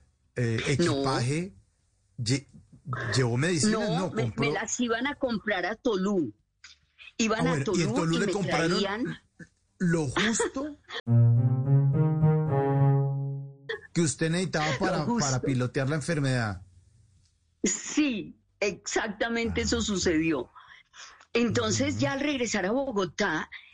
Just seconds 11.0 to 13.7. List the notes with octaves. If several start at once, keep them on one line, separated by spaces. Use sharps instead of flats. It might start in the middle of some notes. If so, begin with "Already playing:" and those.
A#2
C3
C#3
D#3
D#3
C#3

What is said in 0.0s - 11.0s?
eh, equipaje lle- llevó medicinas? No, No, me, me las iban a comprar a Tolú. Iban Ah, a Tolú y en Tolú le me compraron traían- lo justo